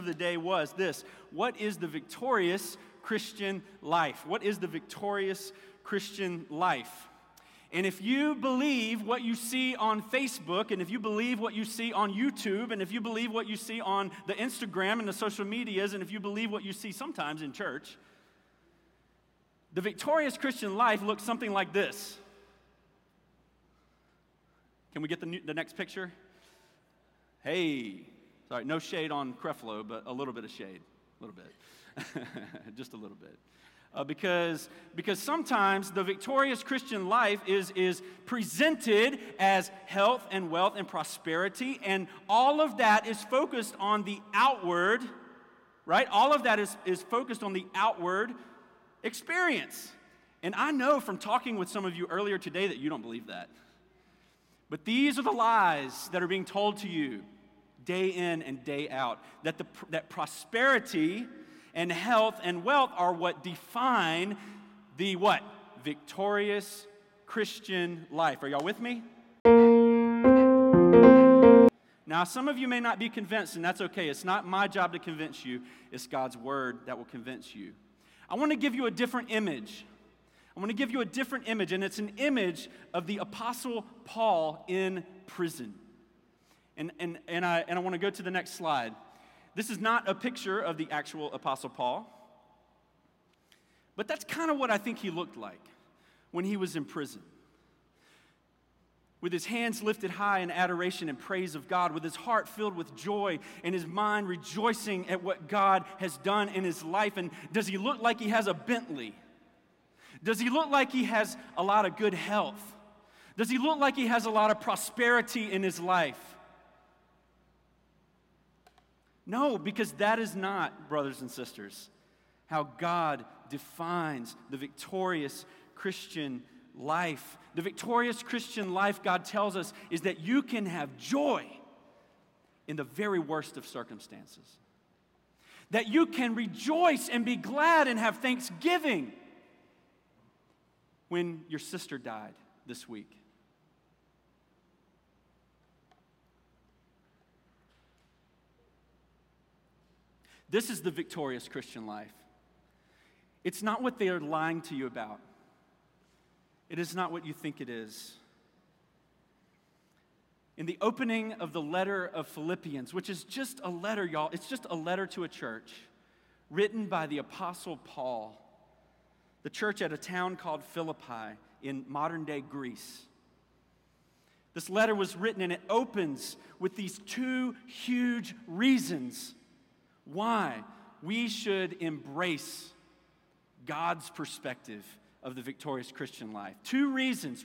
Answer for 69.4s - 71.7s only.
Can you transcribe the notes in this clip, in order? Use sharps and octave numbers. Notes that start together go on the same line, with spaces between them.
A#3
C4
F3
A#3
C4
A#3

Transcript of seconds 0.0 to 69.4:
of the day was this What is the victorious Christian life? What is the victorious Christian life? And if you believe what you see on Facebook, and if you believe what you see on YouTube, and if you believe what you see on the Instagram and the social medias, and if you believe what you see sometimes in church, the victorious Christian life looks something like this. Can we get the, new, the next picture? Hey, sorry, no shade on Creflo, but a little bit of shade, a little bit, just a little bit uh, because, because sometimes the victorious Christian life is, is presented as health and wealth and prosperity, and all of that is focused on the outward, right? All of that is, is focused on the outward experience. And I know from talking with some of you earlier today that you don't believe that. But these are the lies that are being told to you day in and day out that, the, that prosperity and health and wealth are what define the what? Victorious Christian life. Are y'all with me?